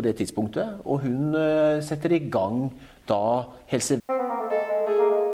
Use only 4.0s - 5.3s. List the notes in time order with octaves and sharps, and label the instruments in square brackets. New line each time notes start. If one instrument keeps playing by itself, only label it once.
[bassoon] C4
B3
A#3
A3
[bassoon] G#3 [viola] A4
[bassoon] G#3
[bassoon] A3 [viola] G#4
[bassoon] A#3
G#3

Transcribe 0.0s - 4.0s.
det tidspunktet. Og hun setter i gang da Helse